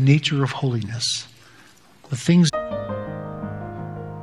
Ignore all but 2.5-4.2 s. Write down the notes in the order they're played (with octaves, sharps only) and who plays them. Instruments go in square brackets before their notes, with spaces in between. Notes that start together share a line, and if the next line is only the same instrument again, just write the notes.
[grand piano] A#3 [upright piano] D#5
[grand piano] G#2 [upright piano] D5
[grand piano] G#2 [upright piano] C5
[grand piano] D#3
A#3
G#2
F4
D#3
A#4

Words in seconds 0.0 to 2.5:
nature of holiness, the things